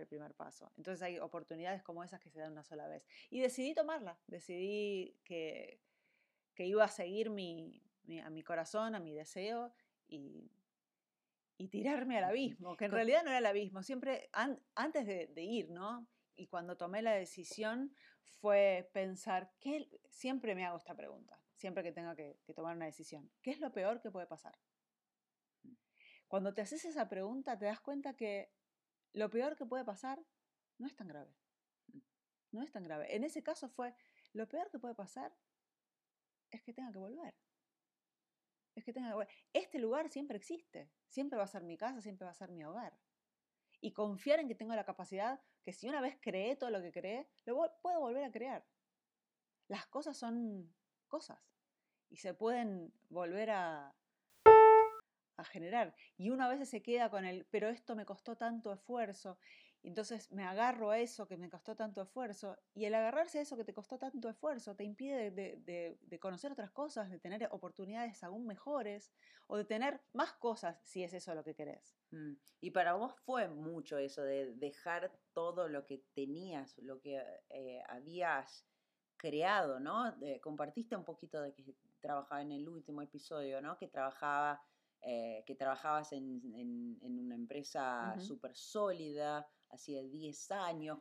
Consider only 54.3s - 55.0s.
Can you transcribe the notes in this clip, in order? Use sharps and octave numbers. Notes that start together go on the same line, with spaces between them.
A4